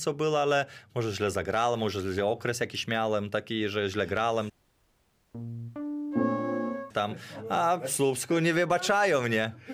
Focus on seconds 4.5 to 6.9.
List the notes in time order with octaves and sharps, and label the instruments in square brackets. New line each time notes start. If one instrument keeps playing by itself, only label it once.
[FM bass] A#2
D4
[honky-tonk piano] A#2 A3 C4 [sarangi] C#5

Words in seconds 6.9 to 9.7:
tam, a w Słupsku nie wybaczają mnie.